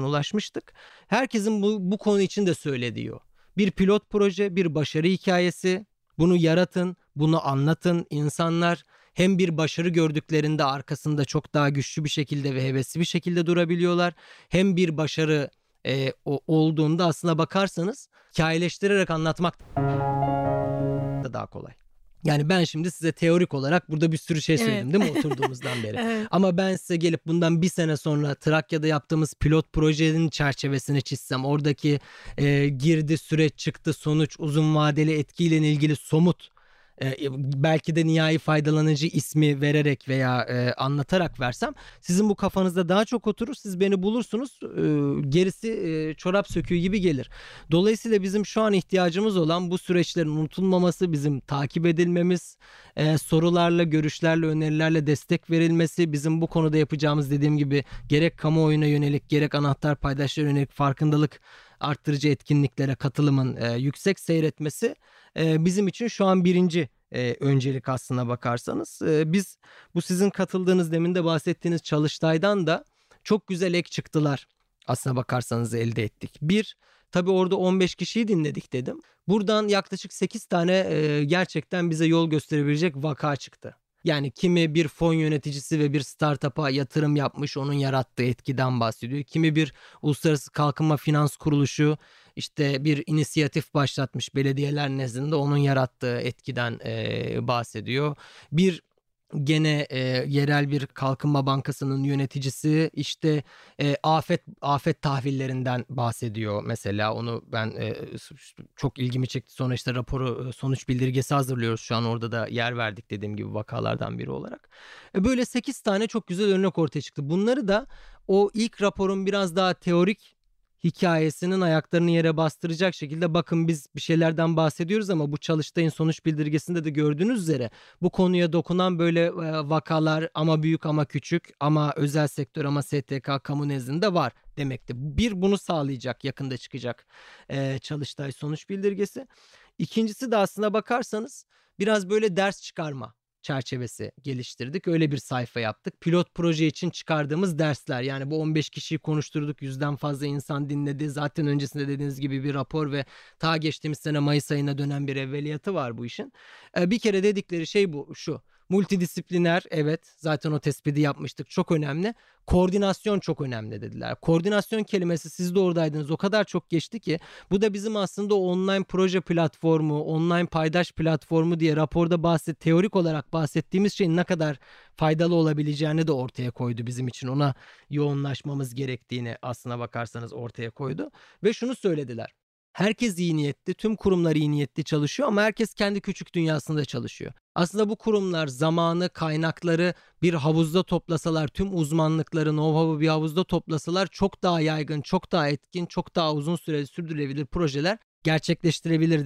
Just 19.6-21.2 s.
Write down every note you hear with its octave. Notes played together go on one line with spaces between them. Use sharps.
C#3 F5
C#3
G#5
C#3
F5
C#4
C#3 D#5
C#3
C#3
C#3